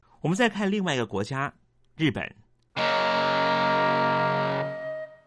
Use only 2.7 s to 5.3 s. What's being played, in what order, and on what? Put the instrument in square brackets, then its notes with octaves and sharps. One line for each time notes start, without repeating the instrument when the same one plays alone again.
[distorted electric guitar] C#3 F#3 [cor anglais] A#3 [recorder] D#5